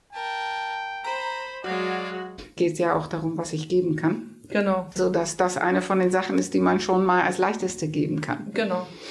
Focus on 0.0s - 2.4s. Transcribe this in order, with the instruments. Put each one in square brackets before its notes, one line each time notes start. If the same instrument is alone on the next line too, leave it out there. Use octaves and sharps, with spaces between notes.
[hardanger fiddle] A#4 A5 [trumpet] G5
[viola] C5 [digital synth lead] A#5 [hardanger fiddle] B5
[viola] F#3 G#3 [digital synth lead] F#4 [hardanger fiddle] C#5 F5 [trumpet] D5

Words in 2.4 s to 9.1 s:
geht es ja auch darum, was ich geben kann. Genau. So dass das eine von den Sachen ist, die man schon mal als leichteste geben kann. Genau.